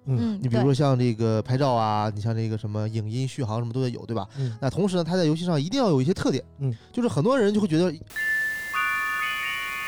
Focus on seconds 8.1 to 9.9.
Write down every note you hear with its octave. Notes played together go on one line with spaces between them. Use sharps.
A6 C7 F7
C#6 D#6 F#6 D7 F7
D#6 F#6 C7 C#7 D#7 F#7
A#6 F7 F#7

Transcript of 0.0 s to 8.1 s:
嗯，你比如说像这个拍照啊，你像这个什么影音续航什么都得有，对吧？嗯那同时呢，它在游戏上一定要有一些特点，嗯，就是很多人就会觉得